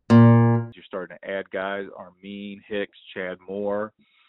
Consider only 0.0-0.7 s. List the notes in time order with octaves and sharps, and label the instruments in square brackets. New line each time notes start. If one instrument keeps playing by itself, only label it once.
[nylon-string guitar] A#2